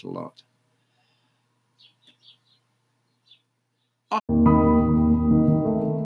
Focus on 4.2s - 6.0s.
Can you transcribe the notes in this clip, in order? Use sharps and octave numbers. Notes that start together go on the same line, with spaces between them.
D#2
D#3 B5 D#6
D#2
D#2
D#2
D#2
D#3
D#3
A3
A3